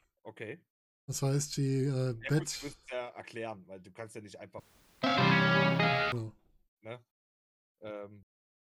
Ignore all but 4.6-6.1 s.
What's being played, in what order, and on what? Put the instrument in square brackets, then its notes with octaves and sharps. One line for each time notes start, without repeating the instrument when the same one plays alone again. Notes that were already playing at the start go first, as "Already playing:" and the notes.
[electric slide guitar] C4 C#4 [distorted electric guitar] E5 F5
[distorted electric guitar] C3 E3 [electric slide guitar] G3 [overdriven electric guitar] F4 C5
[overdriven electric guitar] C#4
[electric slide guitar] G#4 [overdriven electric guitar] D#5 F5